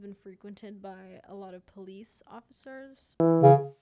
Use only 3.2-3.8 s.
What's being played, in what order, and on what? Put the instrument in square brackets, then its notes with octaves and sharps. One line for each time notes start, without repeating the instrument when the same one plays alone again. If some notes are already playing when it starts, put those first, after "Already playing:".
Already playing: [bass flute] E3
[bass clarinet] C#3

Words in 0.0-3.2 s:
been frequented by a lot of police officers.